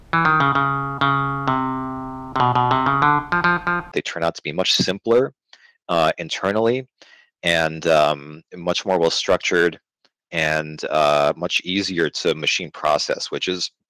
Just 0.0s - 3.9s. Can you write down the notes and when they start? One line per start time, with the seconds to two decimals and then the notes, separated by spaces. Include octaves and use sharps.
0.13 E3
0.25 D#3
0.40 C#3
0.55 C#3
1.01 C#3
1.48 C3
2.36 C3
2.40 B2
2.55 B2
2.71 C3
2.86 C#3
3.02 D3
3.32 F3
3.44 F3
3.67 F3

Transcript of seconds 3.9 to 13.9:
they turn out to be much simpler uh, internally and um, much more well structured and uh, much easier to machine process, which is